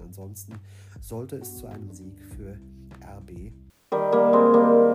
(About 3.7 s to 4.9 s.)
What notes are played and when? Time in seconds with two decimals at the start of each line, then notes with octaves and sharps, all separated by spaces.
3.92 D#3 G3
4.12 G3 A#3
4.33 G#3 C4
4.54 G3 A#3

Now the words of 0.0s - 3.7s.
Ansonsten sollte es zu einem Sieg für RB